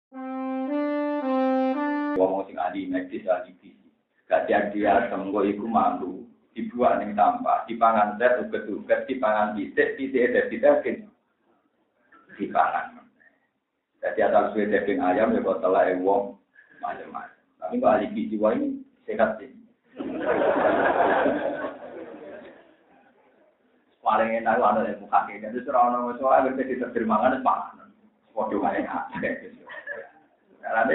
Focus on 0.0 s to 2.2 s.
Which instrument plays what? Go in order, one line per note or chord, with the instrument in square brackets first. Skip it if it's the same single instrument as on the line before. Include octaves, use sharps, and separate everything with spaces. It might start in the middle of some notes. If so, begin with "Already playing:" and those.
[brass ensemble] C4
D4
C4
D4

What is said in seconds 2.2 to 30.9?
ngomong sing ahli medis, ahli gizi. Gak dia semua iku mampu. Dibuat ning sampah, dipangan set, uget-uget, dipangan titik, titik, titik, titik, dipangan. Jadi asal suwe daging ayam ya kok telah wong macam-macam. Tapi kalau ahli gizi ini sehat sih paling enak ada yang muka kayak gitu orang orang soal berarti terjemahan itu pangan waduh kayak gitu karena